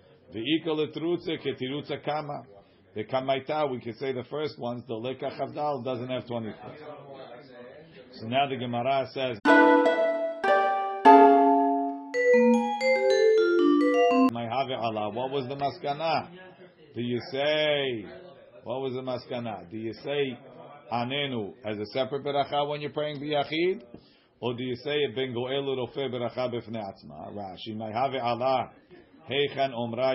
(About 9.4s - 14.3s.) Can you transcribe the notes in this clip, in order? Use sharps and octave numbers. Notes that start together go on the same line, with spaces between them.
D4 E4 B4 E5
E5
G4 D5
C#4 G#4 F5 A5
B4
A#3
G#5
C5
G4
A4
F4
D4
B4
F5
C4